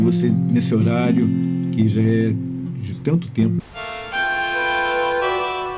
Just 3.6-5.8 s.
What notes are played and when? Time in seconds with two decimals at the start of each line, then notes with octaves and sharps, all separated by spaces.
3.75 A3 A#3 F5
4.13 A3 F4 G5
4.54 B4
5.22 F#4 D5 E5 B5